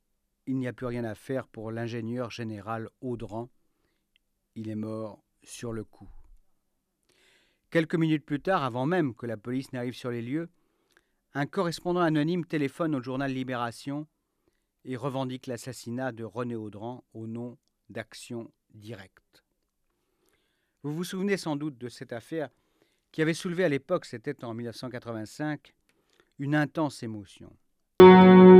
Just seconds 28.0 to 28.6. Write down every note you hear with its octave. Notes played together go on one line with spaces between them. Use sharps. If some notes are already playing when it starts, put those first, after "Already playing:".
Already playing: F#3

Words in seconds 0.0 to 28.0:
il n'y a plus rien à faire pour l'ingénieur général Audran. Il est mort sur le coup. Quelques minutes plus tard, avant même que la police n'arrive sur les lieux, un correspondant anonyme téléphone au journal Libération et revendique l'assassinat de René Audran au nom d'Action Directe. Vous vous souvenez sans doute de cette affaire qui avait soulevé à l'époque, c'était en 1985, une intense émotion.